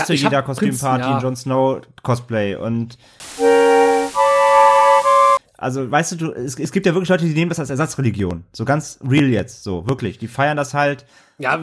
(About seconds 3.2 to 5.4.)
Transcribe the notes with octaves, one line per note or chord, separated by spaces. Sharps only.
C#4 A#4 G5
C#5 A5 B5 D6
C#5 C6 D6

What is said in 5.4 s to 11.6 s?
also weißt du, du es, es gibt ja wirklich Leute, die nehmen das als Ersatzreligion. So ganz real jetzt, so wirklich. Die feiern das halt. Ja,